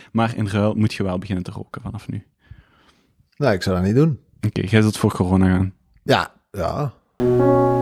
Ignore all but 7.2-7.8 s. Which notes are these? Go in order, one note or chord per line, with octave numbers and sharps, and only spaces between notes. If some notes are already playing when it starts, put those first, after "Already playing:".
Already playing: B2
C#4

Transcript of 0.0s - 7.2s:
maar in ruil moet je wel beginnen te roken vanaf nu. Nou, ik zou dat niet doen. Oké, jij zult voor corona gaan. Ja, ja.